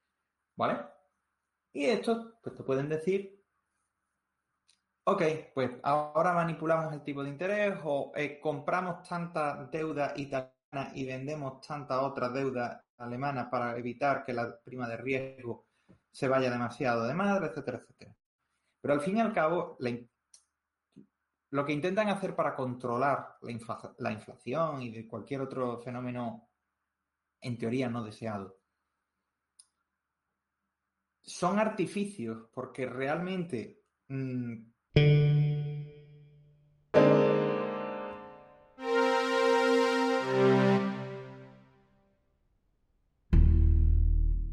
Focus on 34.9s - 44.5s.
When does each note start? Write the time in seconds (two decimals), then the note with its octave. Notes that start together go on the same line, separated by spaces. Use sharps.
34.96 D3
36.94 D3 G#3 A#3 C4 D4 D#4
38.77 C4 A#4
40.19 C3 G3
43.33 D#1 E4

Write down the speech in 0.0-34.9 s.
¿vale? Y estos, pues te pueden decir, ok, pues ahora manipulamos el tipo de interés o eh, compramos tanta deuda italiana y vendemos tanta otra deuda alemana para evitar que la prima de riesgo se vaya demasiado de madre, etcétera, etcétera. Pero al fin y al cabo, la, lo que intentan hacer para controlar la, inflación y de cualquier otro fenómeno en teoría no deseado son artificios porque realmente mm,